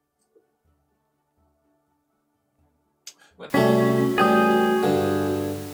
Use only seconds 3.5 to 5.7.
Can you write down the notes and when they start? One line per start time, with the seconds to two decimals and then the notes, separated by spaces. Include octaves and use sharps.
3.54 C3 G3 A3 C#4 F#4
4.18 A1 G3 G#4 G5 D#6
4.83 G2 D3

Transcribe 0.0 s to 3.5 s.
snotlinga.